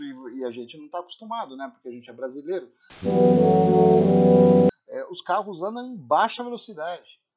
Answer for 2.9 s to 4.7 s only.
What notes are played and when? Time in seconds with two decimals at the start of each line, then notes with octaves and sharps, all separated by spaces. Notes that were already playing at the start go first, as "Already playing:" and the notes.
3.04 F#2 E3 G3 B3
3.35 F#3 A3
3.65 F#3 A3
3.96 G3 B3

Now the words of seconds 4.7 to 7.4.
É, os carros andam em baixa velocidade.